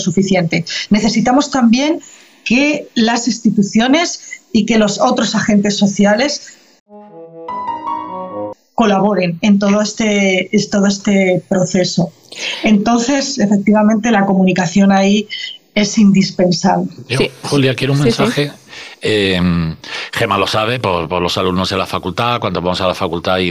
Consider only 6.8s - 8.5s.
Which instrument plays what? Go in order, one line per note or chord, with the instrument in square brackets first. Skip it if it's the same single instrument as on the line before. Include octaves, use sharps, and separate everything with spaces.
[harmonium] G#3
E3
E3
[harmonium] G#3 [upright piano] B5
[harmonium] D#4 [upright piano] A#5
[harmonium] D#4 [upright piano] C#6
[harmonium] F#3
G#2